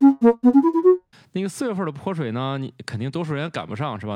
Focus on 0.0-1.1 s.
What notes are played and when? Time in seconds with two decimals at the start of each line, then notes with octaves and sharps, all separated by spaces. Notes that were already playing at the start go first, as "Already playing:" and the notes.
0.01 C#4
0.21 A#3
0.43 B3
0.53 C#4
0.63 E4
0.73 E4
0.83 F#4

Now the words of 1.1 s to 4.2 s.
那个四月份的泼水呢，你肯定多数人赶不上，是吧？